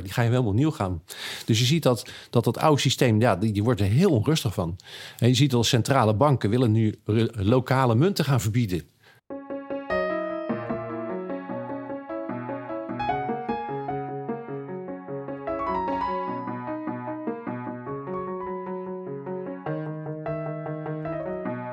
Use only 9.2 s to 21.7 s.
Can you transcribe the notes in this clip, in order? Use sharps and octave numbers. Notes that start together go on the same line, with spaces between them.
C#4
C#4
C#4
F#3 D#5
E4
E4
A#2
A#2 E5
E4
F#3
C#4
B2
C#4
C#4
E4
B2
C#4
E4
B2
G#5
C#3 F#5
A#3
A#3 G#5
C#3
C#3 F#5
C#3
A#3
C#3
F#3
C#4
C#3
C#4
E4 E5
C#6
F#3 B5
A#5
C#4 A#5
B5
F#3
B2
B2
D#4
B2
D#4
A#3
B2
B2
C#3 C#6
F#3
C#6
F#3
B5
F#3
F#3
F#3
C#3
F#3
C#4
D#3
D#3
D#3
D#3 E5
D#3
D#3
D#3
E4 E5
D#5
C#5
F#3 D#5
B2